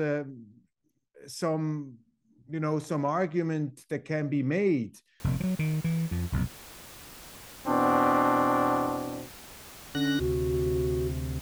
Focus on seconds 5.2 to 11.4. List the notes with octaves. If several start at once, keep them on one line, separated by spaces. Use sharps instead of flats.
F1 A#2
F3 F#3
D#3
E3
F2
F1 B1
E2 B2 C4 D4
D3 C#4 F#6 A#6
D2 C3 F#4